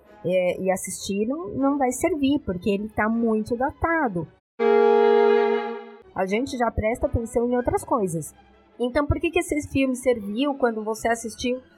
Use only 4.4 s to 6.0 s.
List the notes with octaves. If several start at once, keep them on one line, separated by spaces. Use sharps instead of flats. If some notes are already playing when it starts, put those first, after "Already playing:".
A#3 G#4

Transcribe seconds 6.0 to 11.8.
A gente já presta atenção em outras coisas. Então, por que, que esse filme serviu quando você assistiu